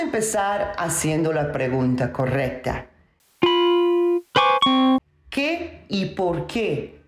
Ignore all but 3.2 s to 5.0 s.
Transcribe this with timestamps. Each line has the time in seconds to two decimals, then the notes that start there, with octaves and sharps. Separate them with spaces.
3.43 F4 B5
4.36 B4 C5 G#5 C#6 D6
4.62 C4 C#6